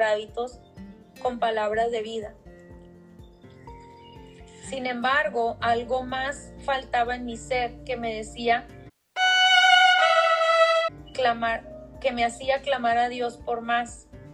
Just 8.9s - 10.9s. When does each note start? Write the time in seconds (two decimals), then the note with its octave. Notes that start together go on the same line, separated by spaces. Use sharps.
9.18 F#5
10.00 E5
10.41 E5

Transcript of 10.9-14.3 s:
clamar, que me hacía clamar a Dios por más.